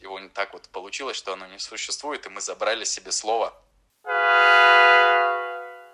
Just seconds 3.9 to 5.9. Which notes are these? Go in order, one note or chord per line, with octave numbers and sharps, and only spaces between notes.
F#4 G#4 B4 F5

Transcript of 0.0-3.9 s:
Его не так вот получилось, что оно не существует, и мы забрали себе слово,